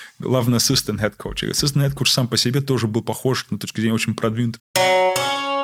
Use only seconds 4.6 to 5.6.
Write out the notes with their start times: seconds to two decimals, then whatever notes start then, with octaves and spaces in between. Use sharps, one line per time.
4.76 F#3
5.16 C#4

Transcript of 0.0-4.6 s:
главный ассистент head coach. И ассистент head coach сам по себе тоже был похож на точки зрения очень продвинутый